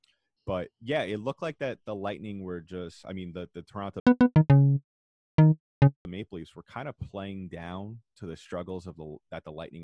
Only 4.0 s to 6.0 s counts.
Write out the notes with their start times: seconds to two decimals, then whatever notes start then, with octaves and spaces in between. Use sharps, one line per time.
4.07 B3
4.21 B3
4.36 D#3
4.50 C#3
5.38 D#3
5.82 C#3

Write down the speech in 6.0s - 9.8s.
Maple Leafs were kind of playing down to the struggles of the that the Lightning